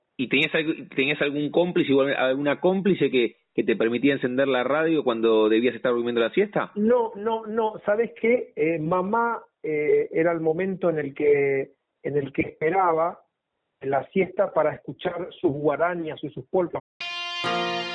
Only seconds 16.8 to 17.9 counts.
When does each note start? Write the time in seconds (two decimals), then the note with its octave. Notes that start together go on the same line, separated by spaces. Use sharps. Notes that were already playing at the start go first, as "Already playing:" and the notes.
17.01 F4
17.44 F3 A#3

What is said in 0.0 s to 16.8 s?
¿Y tenías, tenías algún cómplice, alguna cómplice que, que te permitía encender la radio cuando debías estar durmiendo la siesta? No, no, no. ¿Sabes qué? Eh, mamá eh, era el momento en el que en el que esperaba la siesta para escuchar sus guarañas y sus polcas.